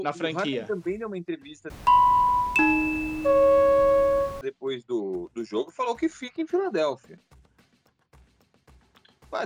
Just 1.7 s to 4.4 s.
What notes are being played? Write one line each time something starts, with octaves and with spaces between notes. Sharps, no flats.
B5 C6
D#4 E7
C#5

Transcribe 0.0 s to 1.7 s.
na O Harden franquia. também deu uma entrevista